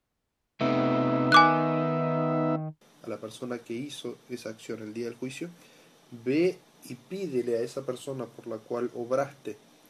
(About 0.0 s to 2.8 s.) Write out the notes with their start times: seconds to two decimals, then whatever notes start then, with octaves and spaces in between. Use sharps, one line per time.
0.61 C3 A3 B3 D#4 E5
1.32 D#3 G#5 D6 F#6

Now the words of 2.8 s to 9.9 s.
a la persona que hizo esa acción el día del juicio, ve y pídele a esa persona por la cual obraste